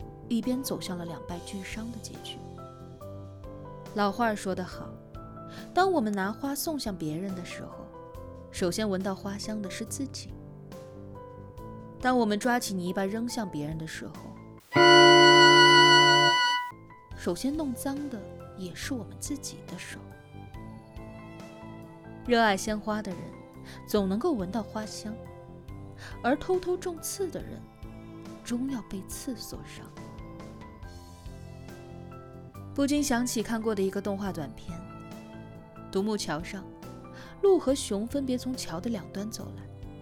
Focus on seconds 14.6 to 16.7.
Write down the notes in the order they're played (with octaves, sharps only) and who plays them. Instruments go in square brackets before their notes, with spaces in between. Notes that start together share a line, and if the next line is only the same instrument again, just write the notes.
[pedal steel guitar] D3 F4 [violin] B5 F#6